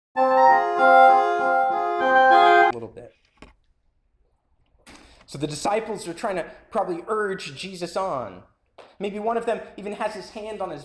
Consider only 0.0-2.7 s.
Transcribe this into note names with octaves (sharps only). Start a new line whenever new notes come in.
C4 A5
A#5
F4 G#4
C4 F5
F4 G#4
C4
F4 G#4
C4 G5
G5
F4 G#4 G#5
G5